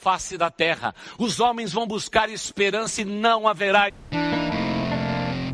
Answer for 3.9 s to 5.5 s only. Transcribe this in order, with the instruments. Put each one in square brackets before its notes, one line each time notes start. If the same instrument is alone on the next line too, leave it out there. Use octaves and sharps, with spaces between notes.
[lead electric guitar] E3 [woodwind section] D4
[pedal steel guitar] A#3 D#4 E4
[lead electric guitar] F2 C3 [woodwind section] A3
[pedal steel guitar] A#3 D4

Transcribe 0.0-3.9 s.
face da terra. Os homens vão buscar esperança e não haverá